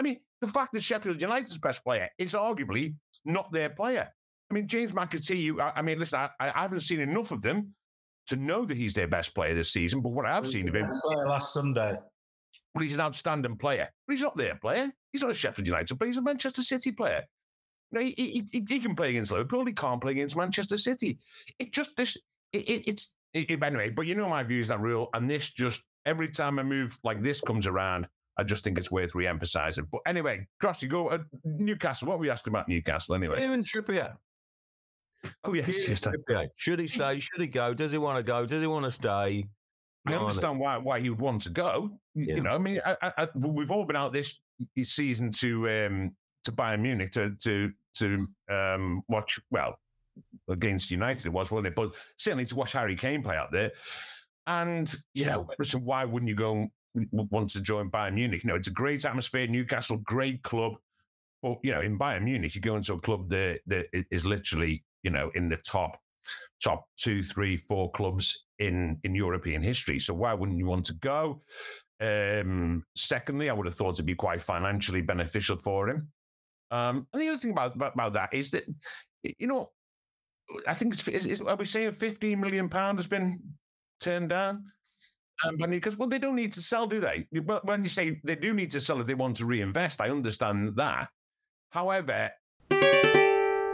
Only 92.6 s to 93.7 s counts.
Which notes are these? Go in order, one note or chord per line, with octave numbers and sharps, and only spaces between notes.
G4
C#5
D5
A4
G4